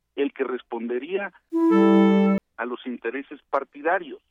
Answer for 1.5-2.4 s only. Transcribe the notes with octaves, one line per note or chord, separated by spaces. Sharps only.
E4
G3 A4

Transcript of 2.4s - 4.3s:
a los intereses partidarios.